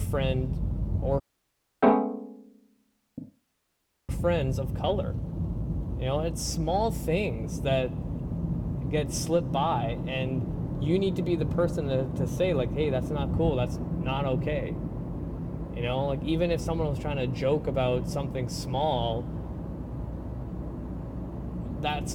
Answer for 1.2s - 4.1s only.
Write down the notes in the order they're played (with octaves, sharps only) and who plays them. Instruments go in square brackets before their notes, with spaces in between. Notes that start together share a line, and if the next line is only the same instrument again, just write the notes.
[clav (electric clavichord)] G#3 A3 B3 C#4 E5 G5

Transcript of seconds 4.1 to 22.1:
friends of color. You know, it's small things that get slipped by and you need to be the person to, to say like hey that's not cool. That's not okay. You know like even if someone was trying to joke about something small that's